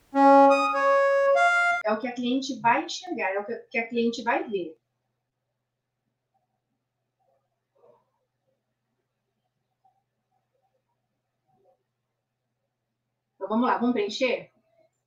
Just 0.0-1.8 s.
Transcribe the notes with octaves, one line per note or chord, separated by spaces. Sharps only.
C#4
D#6
C#5
F5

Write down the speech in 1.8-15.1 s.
É o que a cliente vai enxergar, é o que a cliente vai ver. Então, vamos lá, vamos preencher?